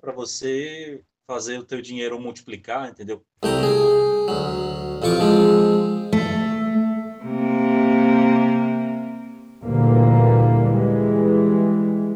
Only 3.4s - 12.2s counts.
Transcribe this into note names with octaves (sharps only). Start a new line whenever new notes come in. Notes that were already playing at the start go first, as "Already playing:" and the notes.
C2 A3 G5 A#5
G#4
D2 F#3
A1 F2 F4 C#6 D6
F3 G#3 C4
A3
C3 A#3
D2 A#2 D3 E3 G3 A#3
E3 G3 G#3